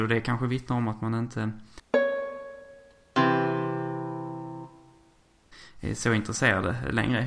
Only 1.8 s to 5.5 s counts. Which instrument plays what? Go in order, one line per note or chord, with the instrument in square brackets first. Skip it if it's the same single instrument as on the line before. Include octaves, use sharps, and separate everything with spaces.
[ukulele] C#5
[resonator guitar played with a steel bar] C3 E3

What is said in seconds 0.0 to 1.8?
Och det kanske vittnar om att man inte